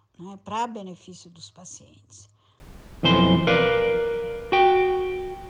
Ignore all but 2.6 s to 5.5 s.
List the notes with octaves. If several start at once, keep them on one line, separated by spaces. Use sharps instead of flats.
B1 F2 E3 C5 C6
A#4 B4 D5 F5
F#4 G5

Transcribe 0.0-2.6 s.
né, para benefício dos pacientes.